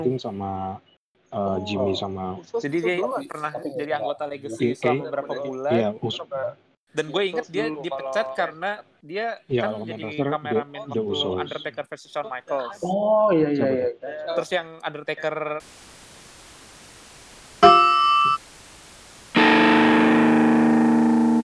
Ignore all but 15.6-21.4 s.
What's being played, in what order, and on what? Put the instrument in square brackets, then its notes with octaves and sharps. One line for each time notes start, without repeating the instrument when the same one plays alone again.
[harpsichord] F4 G4 F5 [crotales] D6 E6
[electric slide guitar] A#3 D#4 A4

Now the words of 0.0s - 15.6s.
dilanjutin sama eh, Jimmy sama Jadi dia pernah jadi anggota legacy Kayak- selama beberapa bulan. Iya, us Dan gue inget dia dipecat karena dia Iya, kan jadi Manchester, kameramen dia- dia waktu usus. Undertaker versus Shawn Michaels. Oh iya iya iya. Terus yang Undertaker